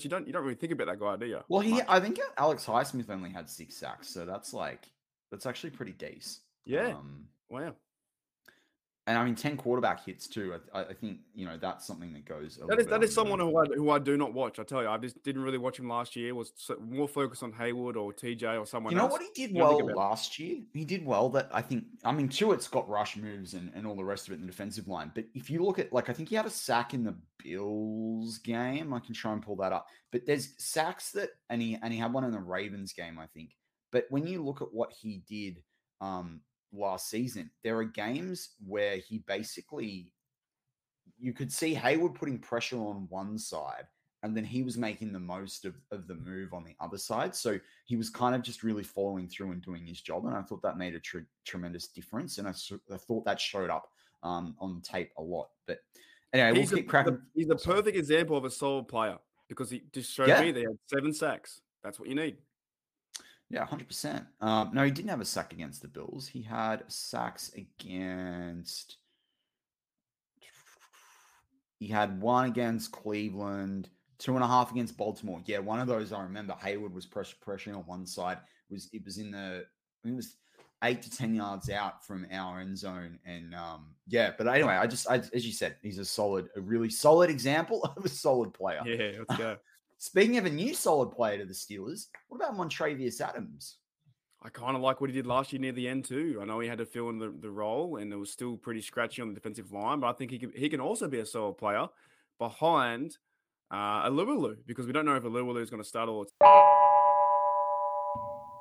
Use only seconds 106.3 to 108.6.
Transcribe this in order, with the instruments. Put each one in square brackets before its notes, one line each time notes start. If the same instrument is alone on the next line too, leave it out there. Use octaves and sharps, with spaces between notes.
[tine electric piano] D5 G#5 B5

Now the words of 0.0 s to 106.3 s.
You don't you don't really think about that guy, do you? Well, he Much. I think Alex Highsmith only had six sacks, so that's like that's actually pretty decent. Yeah. Um, wow and I mean, ten quarterback hits too. I, I, think you know that's something that goes. that is that is someone who I, who I do not watch. I tell you, I just didn't really watch him last year. Was more focused on Heyward or TJ or someone. You know else. what he did well last year? He did well. That I think. I mean, Tuitt's got rush moves and, and all the rest of it in the defensive line. But if you look at like, I think he had a sack in the Bills game. I can try and pull that up. But there's sacks that, and he and he had one in the Ravens game, I think. But when you look at what he did, um, last season. There are games where he basically, you could see Heyward putting pressure on one side, and then he was making the most of, of the move on the other side. So he was kind of just really following through and doing his job. And I thought that made a tr- tremendous difference. And I, I, thought that showed up um, on tape a lot. But anyway, he's we'll keep a, cracking. He's a perfect example of a solid player because he just showed yeah. me they had seven sacks. That's what you need. Yeah, hundred um, percent. No, he didn't have a sack against the Bills. He had sacks against. He had one against Cleveland, two and a half against Baltimore. Yeah, one of those I remember. Heyward was pressure pressuring on one side. It was it was in the it was eight to ten yards out from our end zone, and um, yeah. But anyway, I just I, as you said, he's a solid, a really solid example of a solid player. Yeah, let's go. Speaking of a new solid player to the Steelers, what about Montravius Adams? I kind of like what he did last year near the end too. I know he had to fill in the, the role, and it was still pretty scratchy on the defensive line. But I think he can, he can also be a solid player behind uh, Alualu because we don't know if a Alualu is going to start all the